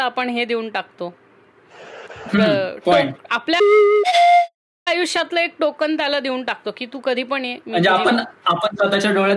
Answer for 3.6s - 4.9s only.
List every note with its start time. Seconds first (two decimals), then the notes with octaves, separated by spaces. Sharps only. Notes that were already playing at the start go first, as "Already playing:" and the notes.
Already playing: G#4
4.05 F#5
4.13 F5